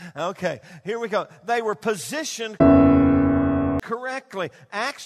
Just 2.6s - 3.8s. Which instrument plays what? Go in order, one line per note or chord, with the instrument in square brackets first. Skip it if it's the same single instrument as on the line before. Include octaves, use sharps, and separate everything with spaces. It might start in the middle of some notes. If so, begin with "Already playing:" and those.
Already playing: [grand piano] F#1 E2 C#3 E3 E5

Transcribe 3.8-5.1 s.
correctly. Acts